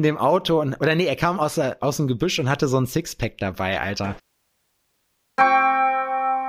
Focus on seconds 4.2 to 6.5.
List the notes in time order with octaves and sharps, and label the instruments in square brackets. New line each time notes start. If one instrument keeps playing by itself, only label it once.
[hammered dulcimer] C4 G5 C#6